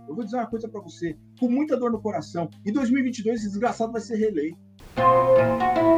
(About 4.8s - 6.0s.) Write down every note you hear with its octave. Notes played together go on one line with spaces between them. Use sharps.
B2 C4 F4
E2 A#2
F#4
E4